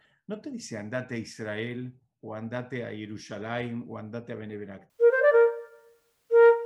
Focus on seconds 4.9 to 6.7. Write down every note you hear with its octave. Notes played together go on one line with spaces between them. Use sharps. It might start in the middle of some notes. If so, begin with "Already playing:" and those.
A#4
C5
D5
A#4
A#4